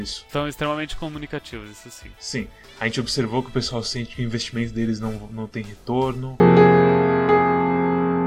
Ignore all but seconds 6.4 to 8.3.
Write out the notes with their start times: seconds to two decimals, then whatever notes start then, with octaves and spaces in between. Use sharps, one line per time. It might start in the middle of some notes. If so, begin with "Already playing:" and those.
Already playing: F2 C3 F3 A#3 F#4 G#4
6.57 G#4
7.29 G#4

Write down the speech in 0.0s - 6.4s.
isso. Estão extremamente comunicativos, isso sim. Sim. A gente observou que o pessoal sente que o investimento deles não, não tem retorno.